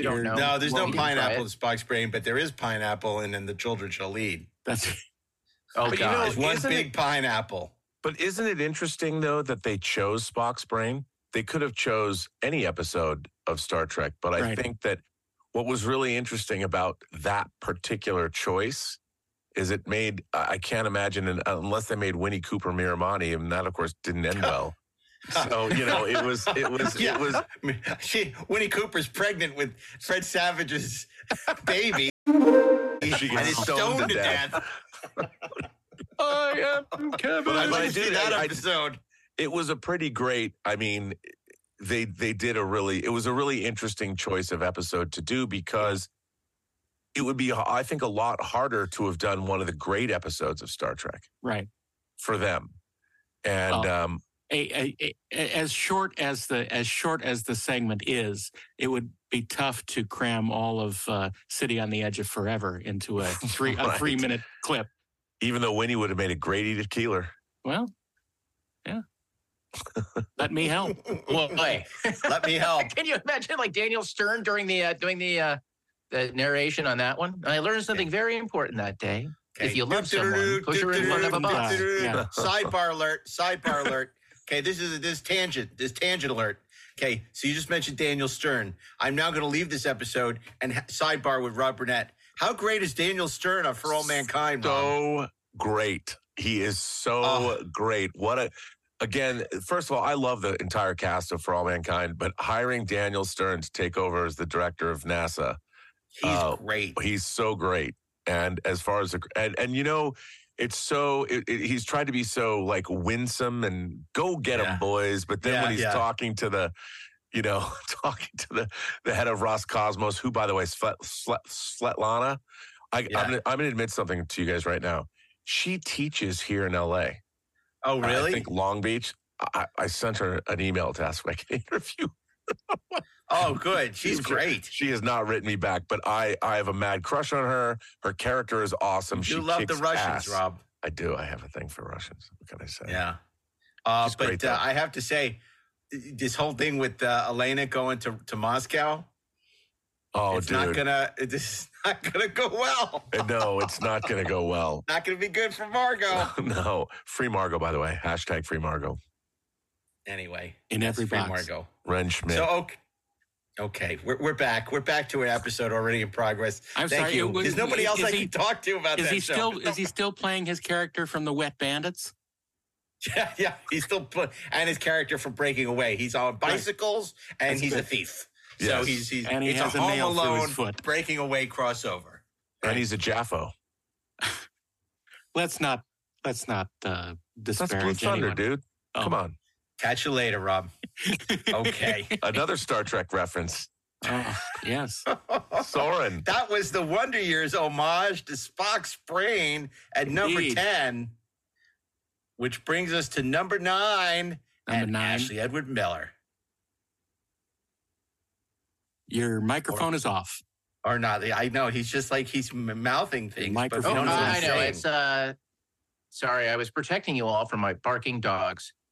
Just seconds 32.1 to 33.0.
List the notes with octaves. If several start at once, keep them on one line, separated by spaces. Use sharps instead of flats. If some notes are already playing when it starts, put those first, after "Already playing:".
D4
D#4
C4
A#4
C5